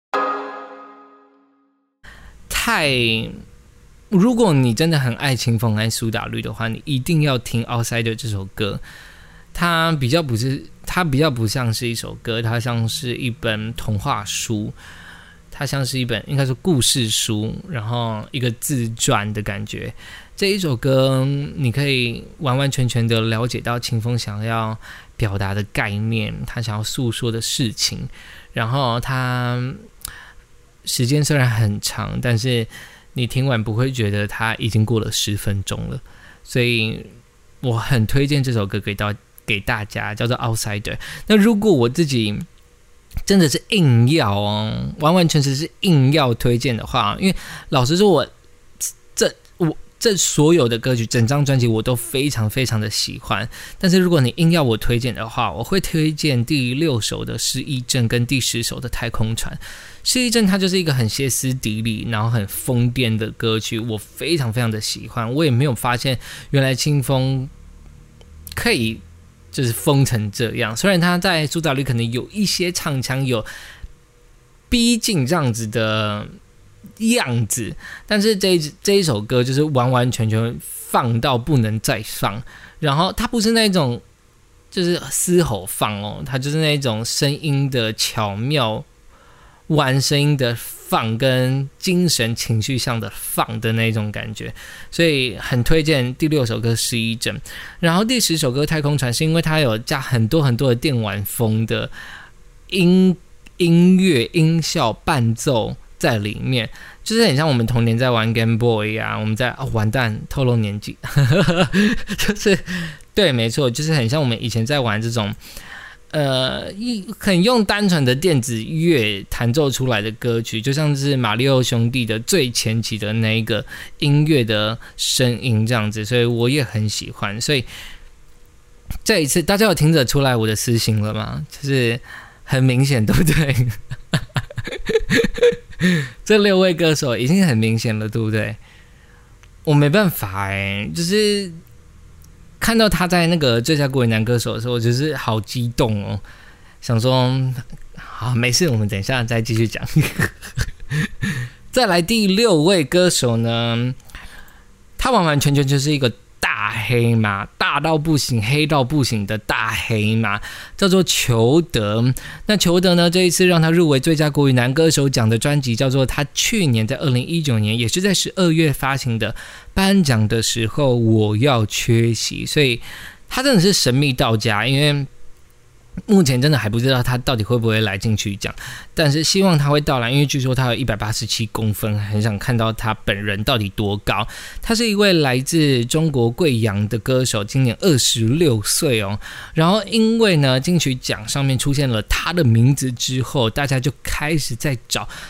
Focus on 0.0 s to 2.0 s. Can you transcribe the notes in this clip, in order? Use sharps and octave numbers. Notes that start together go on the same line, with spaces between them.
C#3 G#3 C5